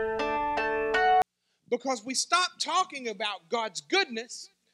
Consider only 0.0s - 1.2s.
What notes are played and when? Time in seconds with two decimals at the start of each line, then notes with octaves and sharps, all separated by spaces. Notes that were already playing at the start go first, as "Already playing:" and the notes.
Already playing: A3
0.19 D4 A5
0.57 A3 A5
0.94 F#4 F#5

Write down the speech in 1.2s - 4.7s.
because we stop talking about God's goodness